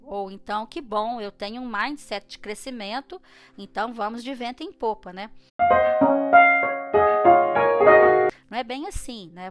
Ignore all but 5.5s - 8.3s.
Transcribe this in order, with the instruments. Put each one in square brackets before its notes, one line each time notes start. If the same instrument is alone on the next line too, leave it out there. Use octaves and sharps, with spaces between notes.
[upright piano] F5
[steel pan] C5 [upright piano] D#5 F#5
[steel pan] C#4
F5
C#5
[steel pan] G#4 [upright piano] D#5 F#5
[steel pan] F4 [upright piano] C#5 F5
[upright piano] A#4 C#5 [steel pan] G#5
[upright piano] G#4
[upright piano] F#4 A#4 [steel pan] D#5
[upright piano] F#4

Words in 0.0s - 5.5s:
Ou então, que bom, eu tenho um mindset de crescimento, então vamos de vento em popa, né?